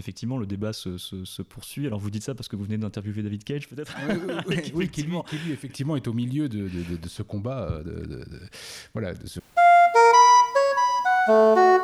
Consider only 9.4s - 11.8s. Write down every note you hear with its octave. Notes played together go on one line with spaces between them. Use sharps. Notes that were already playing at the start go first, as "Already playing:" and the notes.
F5
A#4
B5
C#5
B5
F#5
A3
F#4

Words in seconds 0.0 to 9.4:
effectivement, le débat se, se, poursuit. Alors vous dites ça parce que vous venez d'interviewer David Cage, peut-être Oui, qui, lui, qui, lui, effectivement est au milieu de, de, de ce combat, euh, de, voilà, de ce